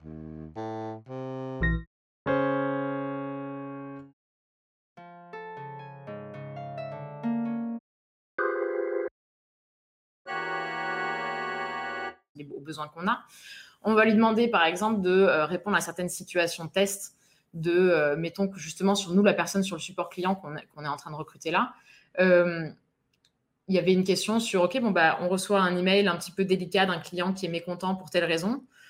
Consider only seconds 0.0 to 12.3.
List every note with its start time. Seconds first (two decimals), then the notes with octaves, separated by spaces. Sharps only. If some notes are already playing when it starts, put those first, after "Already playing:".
0.02 D#2
0.56 A2
1.09 C3
1.61 A#1 E3 A#6
2.26 C#3 C#4 C5
4.97 F3
5.33 A4
5.57 C#3
5.79 G#5
6.07 G#2
6.34 C#3
6.56 F5
6.78 E5
6.92 D3
7.23 A#3
7.45 C#4
8.38 F4 G4 G#4 B4 C5
10.27 E2 A#3 F#4 G4 C#5 F#6